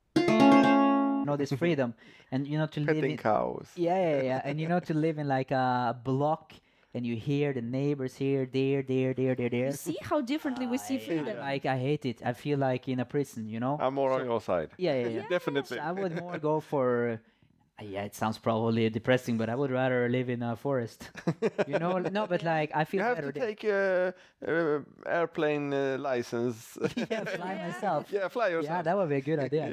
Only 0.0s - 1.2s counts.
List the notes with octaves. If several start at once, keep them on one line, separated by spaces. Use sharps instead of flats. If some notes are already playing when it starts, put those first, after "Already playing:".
F4
A3
C#4
C5
C#4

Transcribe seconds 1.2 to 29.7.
know, this freedom, and you know to live in. cows. Yeah, yeah, yeah, and you know to live in like a block, and you hear the neighbors here, there, there, there, there, there. You see how differently we see freedom. Like I hate it. I feel like in a prison. You know. I'm more on your side. Yeah, yeah, yeah. Definitely. So I would more go for Uh, Yeah, it sounds probably depressing, but I would rather live in a forest. you know, no, but like I feel You have better. to take a, uh airplane uh, license. yeah, fly myself. yeah, fly yourself. Yeah, that would be a good idea.